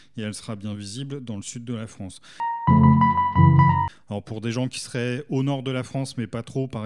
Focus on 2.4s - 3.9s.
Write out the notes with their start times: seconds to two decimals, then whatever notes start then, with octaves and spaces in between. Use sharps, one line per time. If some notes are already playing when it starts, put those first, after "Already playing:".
Already playing: A#5
2.67 F2 C#3 F3 A3 B5
2.83 B5
3.01 B5
3.17 B5
3.35 F#2 C#3 E3 B5
3.59 B5
3.69 A#5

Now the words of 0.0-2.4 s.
et elle sera bien visible dans le sud de la France.